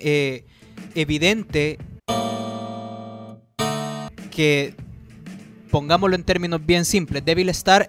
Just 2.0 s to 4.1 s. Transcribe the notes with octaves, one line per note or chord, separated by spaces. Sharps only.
A2 G3 A#3
D3 A3 D#4 F#4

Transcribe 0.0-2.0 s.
eh, evidente